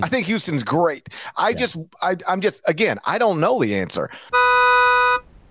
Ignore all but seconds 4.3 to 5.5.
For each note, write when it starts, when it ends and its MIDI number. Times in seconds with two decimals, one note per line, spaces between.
4.33 5.16 71
4.33 5.16 87